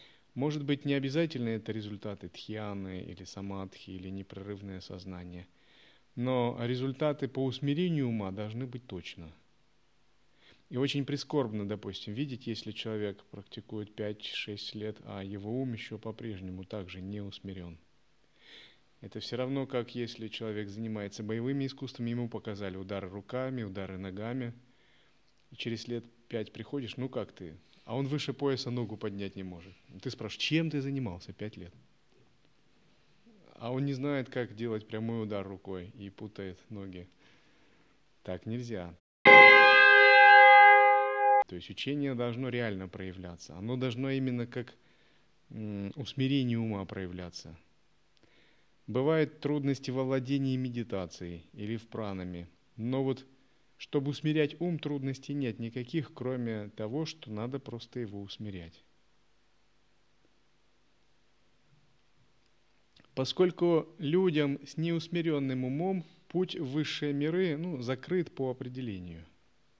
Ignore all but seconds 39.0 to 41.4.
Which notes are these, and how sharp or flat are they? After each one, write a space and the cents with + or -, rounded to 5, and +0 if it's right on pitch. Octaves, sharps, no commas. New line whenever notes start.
G#4 -25 C5 +0